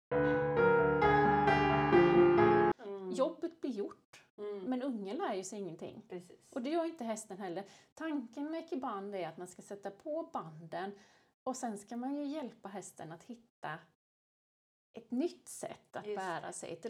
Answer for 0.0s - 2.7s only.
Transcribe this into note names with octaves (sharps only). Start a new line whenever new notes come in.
D2 B4
D2
F#3 A#4
D2
D2 G#4
G3
D2 G4
D2
F3 G4
F3
A2 G#4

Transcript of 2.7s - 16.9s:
Mm. Jobbet blir gjort, Mm. men ungen lär ju sig ingenting. Precis. Och det gör inte hästen heller. Tanken med ekiband är att man ska sätta på banden och sen ska man ju hjälpa hästen att hitta ett nytt sätt att Just bära sig, ett Ja.